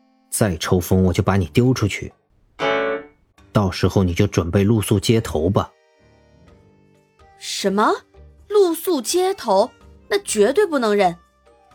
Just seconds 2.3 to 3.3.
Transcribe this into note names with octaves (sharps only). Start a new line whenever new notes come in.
G2 D3 F#3 A3 C#4